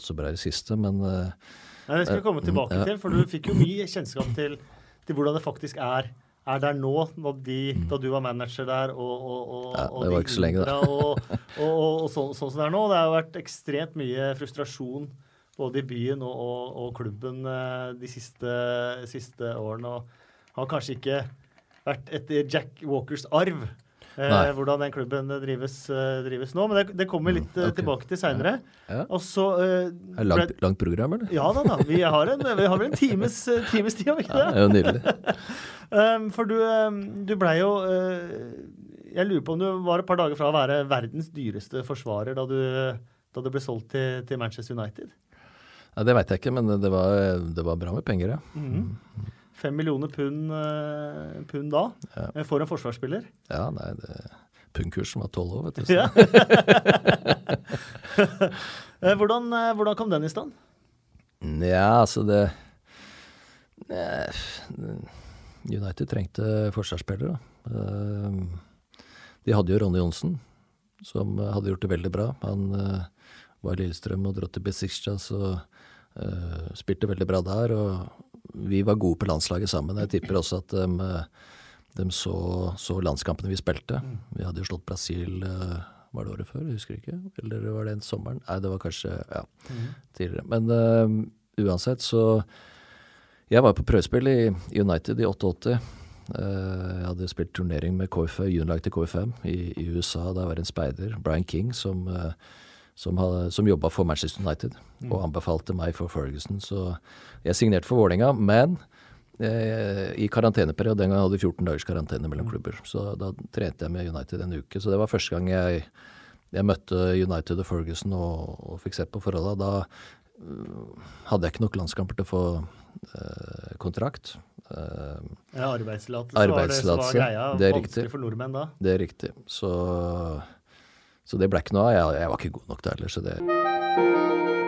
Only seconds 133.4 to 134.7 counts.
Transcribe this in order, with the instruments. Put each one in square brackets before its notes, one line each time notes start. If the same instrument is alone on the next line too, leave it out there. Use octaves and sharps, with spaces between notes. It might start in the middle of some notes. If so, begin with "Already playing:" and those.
Already playing: [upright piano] F3
[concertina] D#5
G5
G5
[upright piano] F3 [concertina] A#4
[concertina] D#4
A#4
A#4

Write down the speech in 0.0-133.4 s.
så bra i det siste, men Nei, Det skal vi komme tilbake til, for du fikk jo mye kjennskap til, til hvordan det faktisk er er der nå, de, da du var manager der, og, og, og, ja, det var ikke så lenge, da. og, sånn som det er nå. Det har vært ekstremt mye frustrasjon både i byen og, klubben eh, de siste, siste årene. Og har kanskje ikke vært etter Jack Walkers arv. Eh, hvordan den klubben drives, eh, drives nå. Men det, det kommer litt mm, okay. tilbake til seinere. Ja. Ja. eh, langt, langt, program, eller? Ja da, da. Vi har, en, vi har vel en times, times tid, om ikke det? Ja, det er jo nydelig. um, for du, um, du blei jo Jeg lurer på om du var et par dager fra å være verdens dyreste forsvarer da du, da du ble solgt til, til Manchester United. Ja, Det veit jeg ikke, men det var, det var, bra med penger, ja. Mhm. Mm. Fem millioner pund, uh, pund da ja. Eh, for en forsvarsspiller. Ja, nei, det pundkursen var tolv år, vet du. Ja. Eh, hvordan, hvordan, kom den i stand? Ja, altså det United trengte forsvarsspillere. De hadde jo Ronny Johnsen, som hadde gjort det veldig bra. Han var i Lillestrøm og dro til Besiktas og spilte veldig bra der. og vi var gode på landslaget sammen. Jeg tipper også at de, de så, så, landskampene vi spilte. Vi hadde jo slått Brasil eh, var det året før, jeg husker ikke. Eller var det en sommeren? Nei, det var kanskje ja, tidligere. Men uh, uansett, så Jeg var på prøvespill i United i 88. Uh, eh, jeg hadde spilt turnering med KFM, juniorlag til KFM i, i, USA. Da var det en speider, Brian King, som uh, som, hadde, som jobba for Manchester United, mm. og anbefalte meg for Ferguson. Så jeg signerte for Vålerenga, men eh, i karanteneperiode. Den gangen hadde jeg 14 dagers karantene mellom mm. klubber. Så da trente jeg med United en uke. Så det var første gang jeg, jeg møtte United og Ferguson og, og fikk sett på forholda. Da uh, hadde jeg ikke nok landskamper til å få uh, kontrakt. Uh, ja, arbeidstillatelse var det som var greia. Det er Vanskelig riktig. for nordmenn da. Det er riktig. Så så det ble ikke noe av. Jeg, jeg, var ikke god nok der heller, så det,